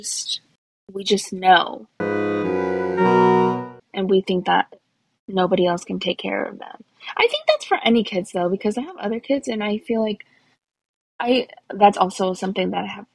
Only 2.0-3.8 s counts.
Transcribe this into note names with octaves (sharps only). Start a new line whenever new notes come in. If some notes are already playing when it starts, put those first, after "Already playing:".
Already playing: G#2 F3 B4
F#2 F3
B2 F#3 A#4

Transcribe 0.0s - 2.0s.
just we just know,